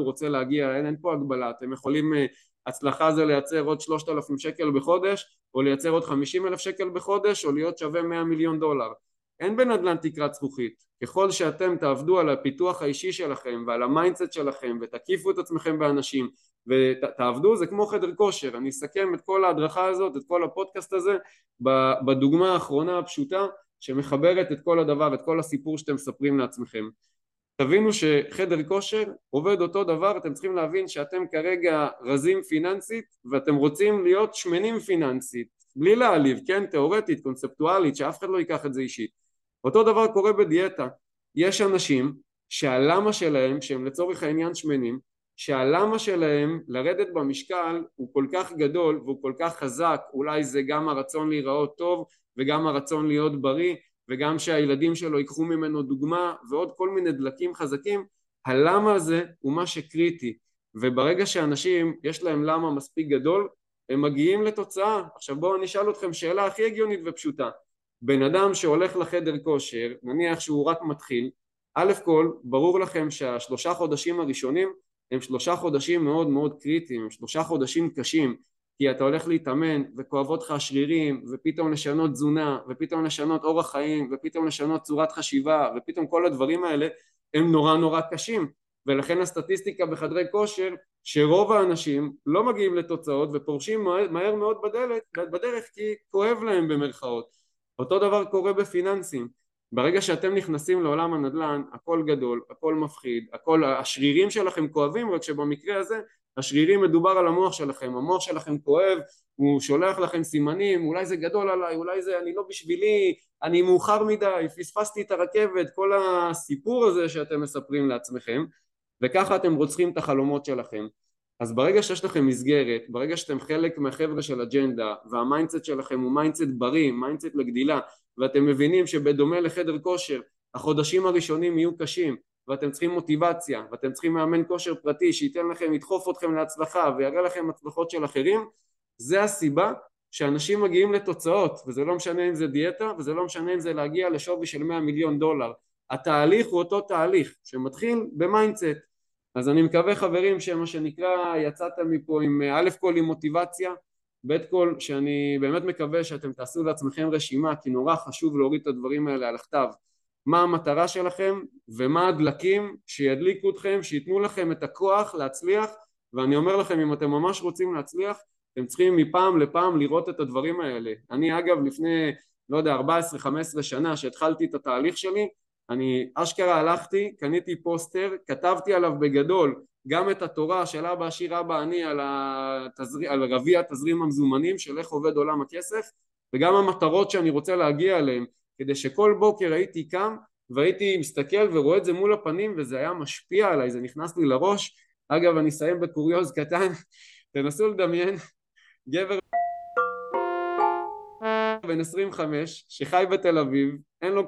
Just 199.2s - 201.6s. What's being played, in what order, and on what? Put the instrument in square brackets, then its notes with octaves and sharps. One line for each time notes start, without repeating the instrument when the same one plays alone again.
[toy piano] F5
B4 D6
[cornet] F4 [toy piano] G4 C5 A#5
[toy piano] G#4 G#5 A5
[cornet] A3